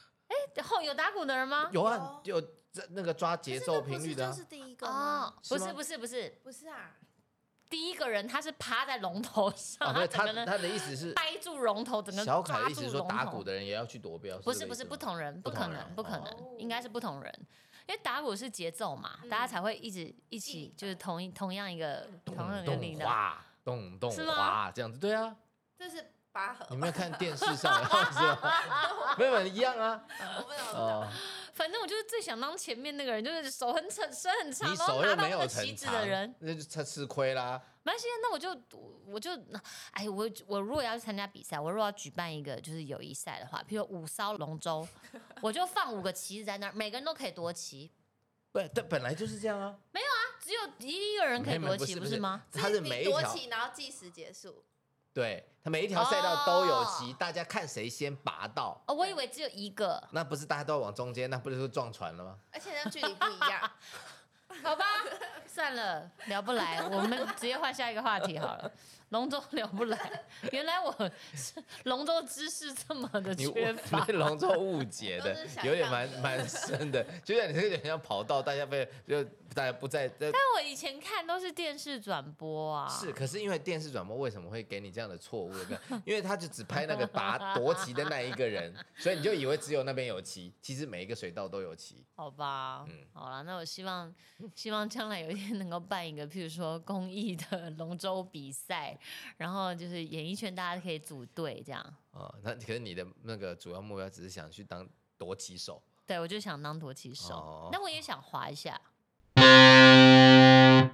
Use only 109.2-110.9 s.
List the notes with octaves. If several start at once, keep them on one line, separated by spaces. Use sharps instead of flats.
C3 C5